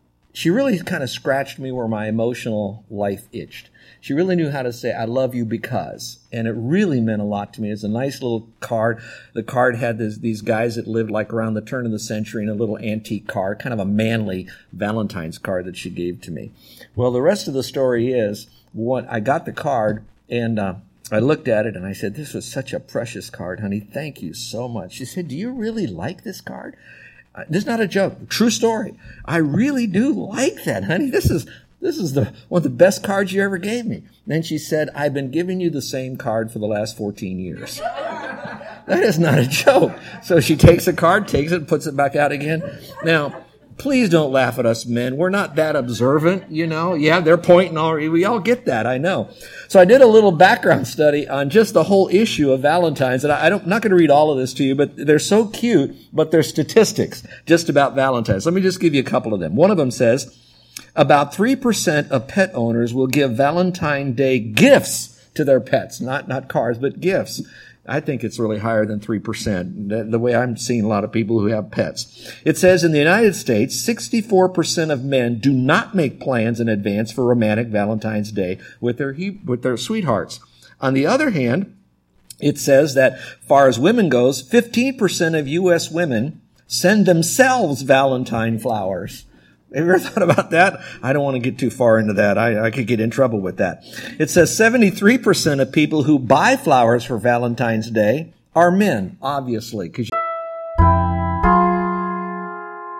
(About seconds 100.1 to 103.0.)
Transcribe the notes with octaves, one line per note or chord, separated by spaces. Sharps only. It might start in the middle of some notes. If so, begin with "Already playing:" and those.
E5
F2 C#3 E4 G5
F#3 F4 G#4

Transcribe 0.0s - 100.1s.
She really kind of scratched me where my emotional life itched. She really knew how to say "I love you" because, and it really meant a lot to me. It's a nice little card. The card had this, these guys that lived like around the turn of the century in a little antique car, kind of a manly Valentine's card that she gave to me. Well, the rest of the story is what I got the card and uh, I looked at it and I said, "This was such a precious card, honey. Thank you so much." She said, "Do you really like this card?" Uh, this is not a joke. True story. I really do like that, honey. This is this is the one of the best cards you ever gave me. Then she said, "I've been giving you the same card for the last 14 years." that is not a joke. So she takes the card, takes it, puts it back out again. Now please don't laugh at us men. We're not that observant, you know. Yeah, they're pointing already. We all get that, I know. So I did a little background study on just the whole issue of Valentine's, and I, am not going to read all of this to you, but they're so cute, but they're statistics just about Valentine's. Let me just give you a couple of them. One of them says, about 3% of pet owners will give Valentine Day gifts to their pets, not, not cars, but gifts. I think it's really higher than 3%, the way I'm seeing a lot of people who have pets. It says in the United States, 64% of men do not make plans in advance for romantic Valentine's Day with their, with their sweethearts. On the other hand, it says that far as women goes, 15% of U.S. women send themselves Valentine flowers. Have you ever thought about that? I don't want to get too far into that. I, I could get in trouble with that. It says 73% of people who buy flowers for Valentine's Day are men, obviously, because